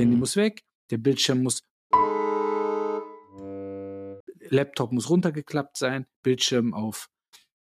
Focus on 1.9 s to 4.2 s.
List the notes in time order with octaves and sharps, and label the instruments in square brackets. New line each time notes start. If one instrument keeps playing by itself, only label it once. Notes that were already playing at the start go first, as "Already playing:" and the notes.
[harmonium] G#3 D#4 A4 [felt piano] B5
[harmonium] G2